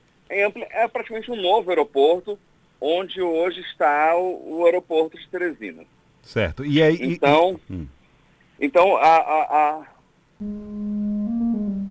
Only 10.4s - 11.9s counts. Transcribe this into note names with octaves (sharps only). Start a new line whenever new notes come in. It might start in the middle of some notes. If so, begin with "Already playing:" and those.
Already playing: G#3
A#3
A#3
G#3
G3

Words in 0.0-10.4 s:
é, é praticamente um novo aeroporto, onde hoje está o, o aeroporto de Teresina. Certo. E aí. e- Então, Hum. então a, a, a,